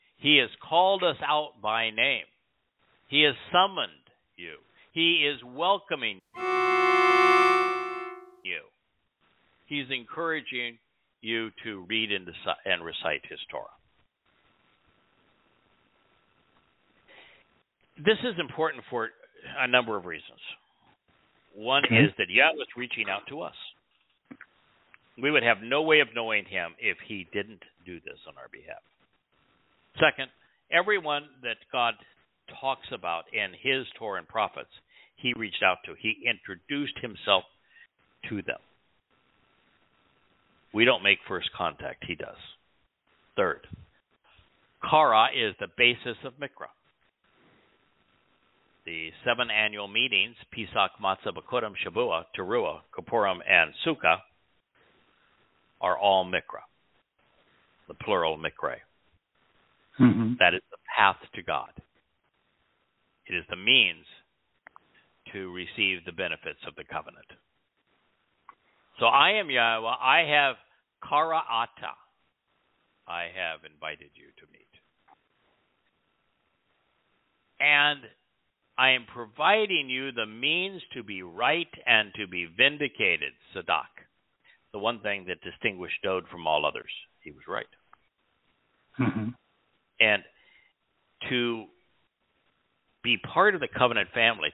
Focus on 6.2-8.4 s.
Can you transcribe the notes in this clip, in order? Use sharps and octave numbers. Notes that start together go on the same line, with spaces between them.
F4 F#4 C6 D6 E6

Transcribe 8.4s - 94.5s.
you. He's encouraging you to read and, recite his Torah. This is important for a number of reasons. One is that Yahweh is reaching out to us. We would have no way of knowing him if he didn't do this on our behalf. Second, everyone that God talks about in his Torah and prophets, he reached out to. He introduced himself to them. We don't make first contact. He does. Third, Kara is the basis of Mikra. The seven annual meetings, Pesach, Matzah, Bakurim, Shavua, Teruah, Kippurim, and Sukkah, are all Mikra, the plural Mikra. hmm That is the path to God. It is the means to receive the benefits of the covenant. So I am Yahweh. I have kara'ata. I have invited you to meet. And I am providing you the means to be right and to be vindicated, Sadak. The one thing that distinguished Dowd from all others. He was right. hmm And to be part of the covenant family,